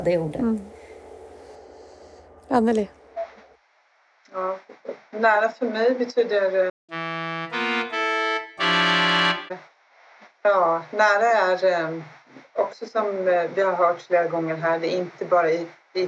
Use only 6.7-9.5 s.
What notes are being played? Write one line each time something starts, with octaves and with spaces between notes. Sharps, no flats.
E3
A#3 B3 F4
E4 A4
F3 D4 E4 G4 C#5 D5